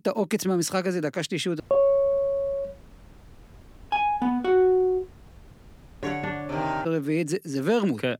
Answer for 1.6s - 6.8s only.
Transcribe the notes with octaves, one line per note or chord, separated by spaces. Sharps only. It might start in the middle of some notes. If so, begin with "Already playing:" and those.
C#5
G#5
B3
F#4
D3 C#5 F#5
D4
C3 D#3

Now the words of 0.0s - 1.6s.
את העוקץ מהמשחק הזה, דקה שלישית